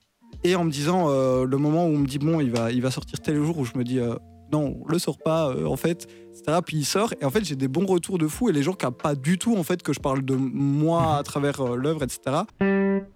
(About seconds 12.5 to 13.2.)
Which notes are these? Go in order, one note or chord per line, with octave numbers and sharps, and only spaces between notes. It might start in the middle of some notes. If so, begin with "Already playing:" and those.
G3